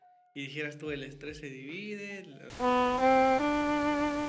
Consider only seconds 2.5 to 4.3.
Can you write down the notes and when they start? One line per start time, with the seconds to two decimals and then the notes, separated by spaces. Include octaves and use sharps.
2.61 B3
3.01 C4
3.41 D4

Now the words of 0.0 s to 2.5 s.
Y dijeras tú, el estrés se divide,